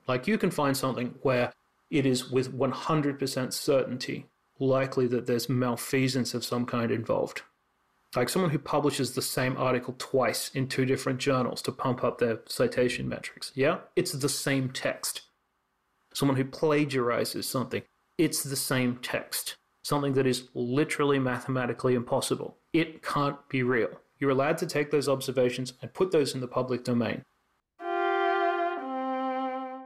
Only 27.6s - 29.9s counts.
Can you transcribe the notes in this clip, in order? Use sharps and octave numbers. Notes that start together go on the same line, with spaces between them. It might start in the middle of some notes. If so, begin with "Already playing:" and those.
F4 G4
C4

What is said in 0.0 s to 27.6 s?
Like you can find something where it is with 100% certainty likely that there's malfeasance of some kind involved. Like someone who publishes the same article twice in two different journals to pump up their citation metrics. Yeah, it's the same text. Someone who plagiarizes something, it's the same text. Something that is literally mathematically impossible. It can't be real. You're allowed to take those observations and put those in the public domain